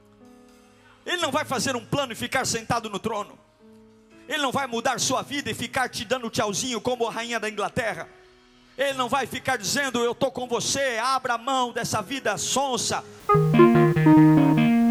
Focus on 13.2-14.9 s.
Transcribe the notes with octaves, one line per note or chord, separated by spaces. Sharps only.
G#4
D#3
A#3
F4
D#3 F4
D#3
D#4
D#3
C#4
A#3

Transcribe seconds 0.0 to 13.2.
Ele não vai fazer um plano e ficar sentado no trono. Ele não vai mudar sua vida e ficar te dando tchauzinho como a rainha da Inglaterra. Ele não vai ficar dizendo: Eu estou com você, abra mão dessa vida sonsa,